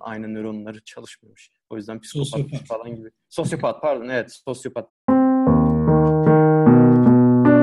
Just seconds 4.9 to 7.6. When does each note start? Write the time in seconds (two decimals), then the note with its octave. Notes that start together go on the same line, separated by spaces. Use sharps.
5.08 C4
5.47 D#2
5.87 D#3
6.26 D#3
6.66 B2
7.06 B2
7.45 D4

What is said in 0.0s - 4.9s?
aynı nöronları çalışmıyormuş. O yüzden psikopat falan gibi. Sosyopat pardon evet sosyopat